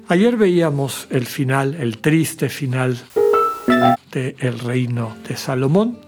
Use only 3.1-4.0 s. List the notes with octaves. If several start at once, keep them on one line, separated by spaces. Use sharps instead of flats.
G#4 A#4
E6
B2 E5 A6
F5 G5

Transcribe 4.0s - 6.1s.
del reino de Salomón.